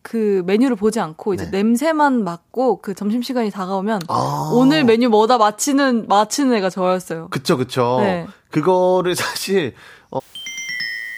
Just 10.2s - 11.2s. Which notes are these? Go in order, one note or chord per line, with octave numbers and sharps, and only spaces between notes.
G7
C7
C7
B6
A#6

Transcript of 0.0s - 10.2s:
그 메뉴를 보지 않고 이제 네. 냄새만 맡고 그 점심 시간이 다가오면 아. 오늘 메뉴 뭐다 맞히는 맞히는 애가 저였어요. 그쵸, 그쵸. 네. 그거를 사실, 어,